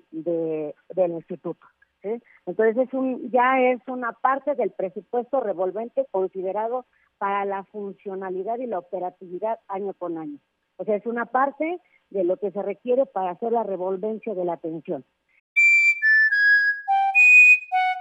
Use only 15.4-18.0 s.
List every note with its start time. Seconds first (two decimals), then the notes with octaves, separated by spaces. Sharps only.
15.56 D7
16.02 A6
16.31 G#6
16.88 G5
17.14 D#7
17.72 F#5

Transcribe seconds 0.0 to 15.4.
del instituto. Entonces es un, ya es una parte del presupuesto revolvente considerado para la funcionalidad y la operatividad año con año. O sea, es una parte de lo que se requiere para hacer la revolvencia de la atención.